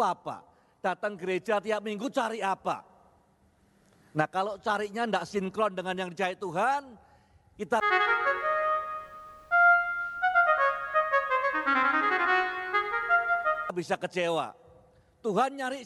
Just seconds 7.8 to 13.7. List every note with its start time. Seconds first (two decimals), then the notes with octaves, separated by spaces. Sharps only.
7.82 G#4
7.91 F#4
7.99 G#4
8.08 A#4
8.26 C#5
8.43 D#5
9.52 F5
10.23 F#5
10.35 F5
10.47 D#5
10.58 C#5
10.94 D#5
11.12 C#5
11.30 C5
11.43 C#5
11.54 D#4
11.66 C#4
11.75 C4
11.84 C#4
11.93 D#4
12.02 G#4
12.10 F#4
12.19 F4
12.27 F#4
12.74 G#4
12.92 A#4
13.10 F5
13.28 F5
13.46 D#5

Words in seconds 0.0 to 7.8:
apa? Datang gereja tiap minggu cari apa? Nah kalau carinya tidak sinkron dengan yang dicari Tuhan, kita